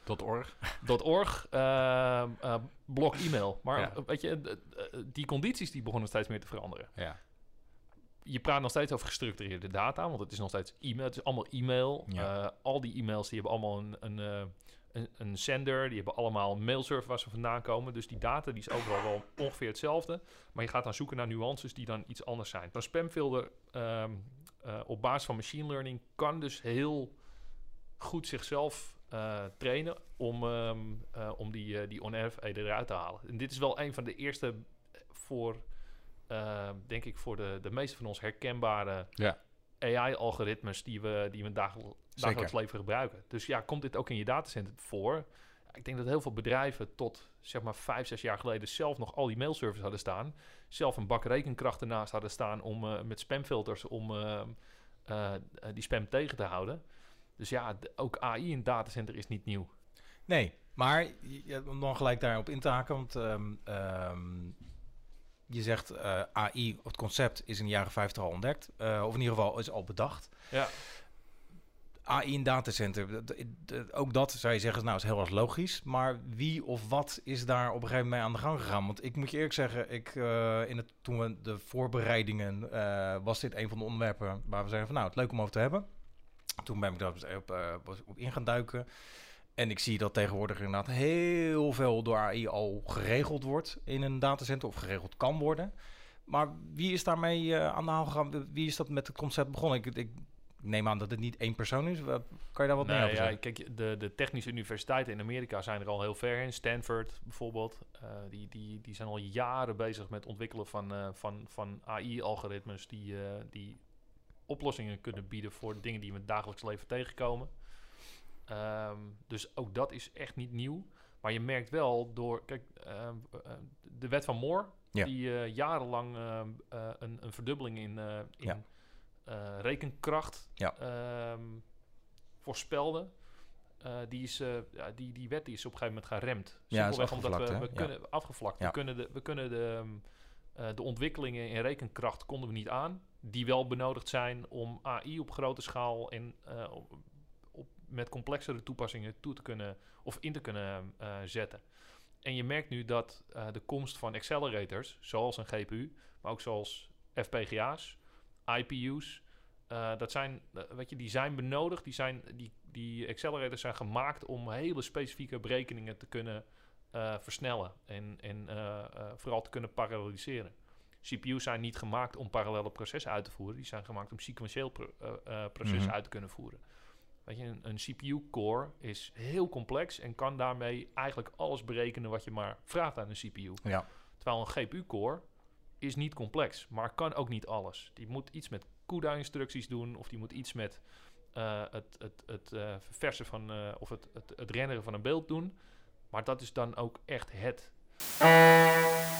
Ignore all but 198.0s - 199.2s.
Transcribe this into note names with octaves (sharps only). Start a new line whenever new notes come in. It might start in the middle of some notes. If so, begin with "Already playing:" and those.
E3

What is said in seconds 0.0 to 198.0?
org. blok e-mail. Maar Ja. weet je, die condities die begonnen steeds meer te veranderen. Ja. Je praat nog steeds over gestructureerde data, want het is nog steeds e-mail. Het is allemaal e-mail. Ja. Al die e-mails die hebben allemaal een, een, een, sender. Die hebben allemaal een mailserver waar ze vandaan komen. Dus die data die is overal wel ongeveer hetzelfde. Maar je gaat dan zoeken naar nuances die dan iets anders zijn. Een spamfilter um, uh, op basis van machine learning kan dus heel goed zichzelf uh, trainen om, um, uh, om die, die onerfheden eruit te halen. En dit is wel een van de eerste voor, denk ik, voor de, de meeste van ons herkenbare Ja. AI-algoritmes die we, die we dagel, dagelijks leven gebruiken. Dus ja, komt dit ook in je datacenter voor? Ik denk dat heel veel bedrijven tot zeg maar vijf, zes jaar geleden zelf nog al die mailservers hadden staan. Zelf een bak rekenkracht ernaast hadden staan om uh, met spamfilters om uh, uh, die spam tegen te houden. Dus ja, ook AI in datacenter is niet nieuw. Nee, maar je, om dan gelijk daarop in te haken, want um, um, je zegt uh, AI, het concept is in de jaren 50 al ontdekt, uh, of in ieder geval is al bedacht. Ja. AI in datacenter, ook dat zou je zeggen, nou is heel erg logisch. Maar wie of wat is daar op een gegeven moment mee aan de gang gegaan? Want ik moet je eerlijk zeggen, ik, uh, in het, toen we de voorbereidingen, was dit een van de onderwerpen waar we zeiden van nou, het leuk om over te hebben. Toen ben ik daar op, uh, op in gaan duiken. En ik zie dat tegenwoordig inderdaad heel veel door AI al geregeld wordt in een datacenter of geregeld kan worden. Maar wie is daarmee uh, aan de haal gegaan? Wie is dat met het concept begonnen? Ik, ik neem aan dat het niet één persoon is. Kan je daar wat nee, meer over ja, zeggen? Kijk, de, de technische universiteiten in Amerika zijn er al heel ver in. Stanford bijvoorbeeld. Uh, die, die, die zijn al jaren bezig met ontwikkelen van, uh, van, van AI-algoritmes die, die oplossingen kunnen bieden voor dingen die we in het dagelijks leven tegenkomen. Um, dus ook dat is echt niet nieuw. Maar je merkt wel door... Kijk, uh, de wet van Moore... Ja. die uh, jarenlang uh, een, een verdubbeling in, in Ja. uh, rekenkracht ja. um, voorspelde. Die, is, die, die wet die is op een gegeven moment geremd. Ja, Simpelweg omdat we, we kunnen afgevlakt. We kunnen de, we kunnen de, de ontwikkelingen in rekenkracht konden we niet aan. Die wel benodigd zijn om AI op grote schaal en met complexere toepassingen toe te kunnen of in te kunnen uh, zetten. En je merkt nu dat uh, de komst van accelerators, zoals een GPU, maar ook zoals FPGA's, IPU's, uh, dat zijn, weet je, die zijn benodigd. Die, zijn, die, die accelerators zijn gemaakt om hele specifieke berekeningen te kunnen versnellen en, en vooral te kunnen paralleliseren. CPU's zijn niet gemaakt om parallele processen uit te voeren. Die zijn gemaakt om sequentieel pro processen mm -hmm. uit te kunnen voeren. Weet je, een, een CPU-core is heel complex en kan daarmee eigenlijk alles berekenen wat je maar vraagt aan een CPU. Ja. Terwijl een GPU-core is niet complex, maar kan ook niet alles. Die moet iets met CUDA-instructies doen of die moet iets met uh, het, het, het uh, verversen van uh, of het, het, het renderen van een beeld doen. Maar dat is dan ook echt het.